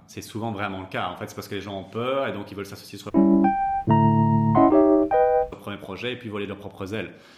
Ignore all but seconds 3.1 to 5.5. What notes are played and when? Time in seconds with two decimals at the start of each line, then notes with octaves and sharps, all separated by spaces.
3.14 G3 C#4 E4
3.44 G5
3.87 A2 D3 A3 A#5
4.55 C#4 E4 D#5 E5 F#5 C6
4.70 D#4 G4 C#5 E5
5.11 B4 D#5 G5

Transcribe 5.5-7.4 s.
le premier projet et puis voler leurs propres ailes.